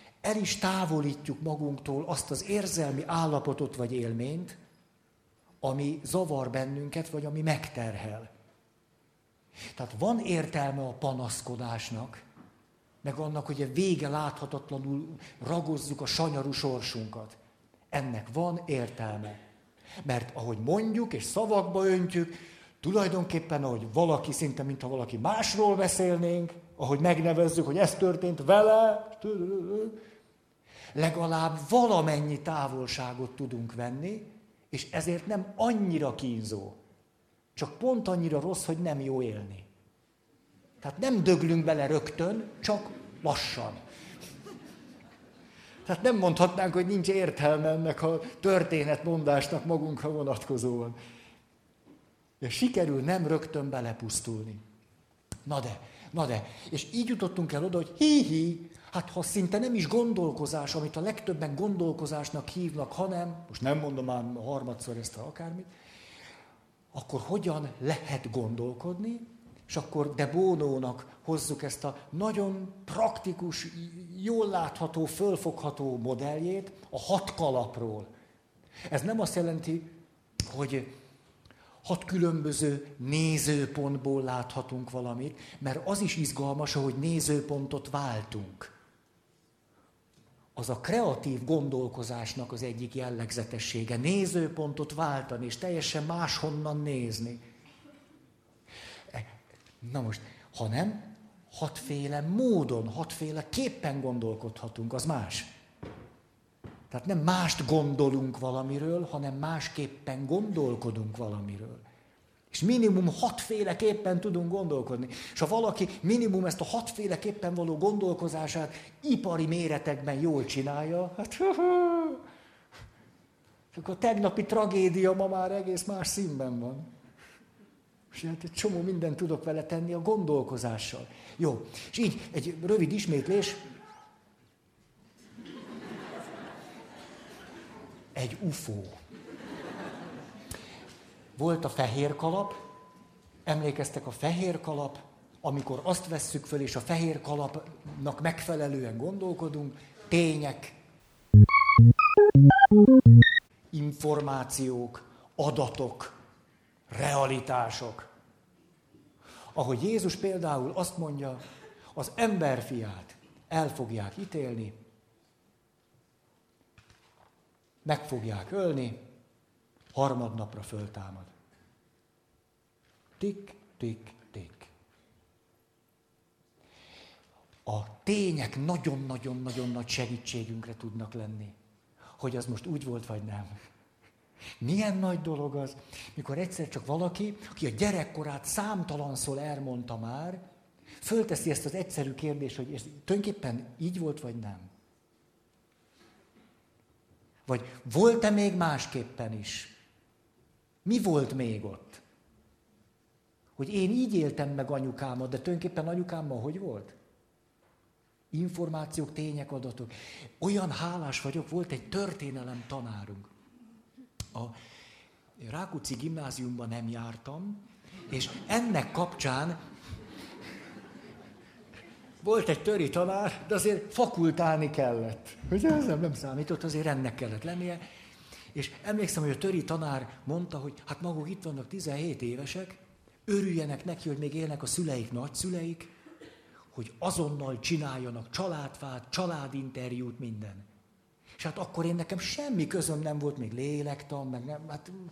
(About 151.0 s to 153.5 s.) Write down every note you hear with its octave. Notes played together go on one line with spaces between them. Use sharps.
G#2
C#6
A#2
D#6
G#4
C#3
G5
G#3
C4
A#2
A#6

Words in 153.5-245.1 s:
információk, adatok, realitások. Ahogy Jézus például azt mondja, az emberfiát el fogják ítélni, meg fogják ölni, harmadnapra föltámad. Tik, tik, tik. A tények nagyon-nagyon-nagyon nagy segítségünkre tudnak lenni. Hogy az most úgy volt, vagy nem. Milyen nagy dolog az, mikor egyszer csak valaki, aki a gyerekkorát számtalanszor elmondta már, fölteszi ezt az egyszerű kérdést, hogy ez tulajdonképpen így volt, vagy nem. Vagy volt-e még másképpen is? Mi volt még ott? Hogy én így éltem meg anyukámat, de tulajdonképpen anyukámmal hogy volt? Információk, tények, adatok. Olyan hálás vagyok, volt egy történelem tanárunk. A Rákóczi gimnáziumban nem jártam, és ennek kapcsán volt egy töri tanár, de azért fakultálni kellett. Hogy ez nem számított, azért ennek kellett lennie. És emlékszem, hogy a töri tanár mondta, hogy hát maguk itt vannak 17 évesek, örüljenek neki, hogy még élnek a szüleik, nagyszüleik, hogy azonnal csináljanak családfát, családinterjút, minden. És hát akkor én nekem semmi közöm nem volt, még lélektan, meg nem, hát